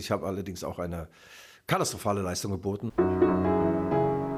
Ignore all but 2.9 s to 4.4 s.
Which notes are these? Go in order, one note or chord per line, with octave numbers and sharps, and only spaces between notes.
F#2 D#4 F#4
D#4 F#4
F#2
E4 G#4
E3
C#3 E4 G#4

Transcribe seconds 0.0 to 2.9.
Ich habe allerdings auch eine katastrophale Leistung geboten.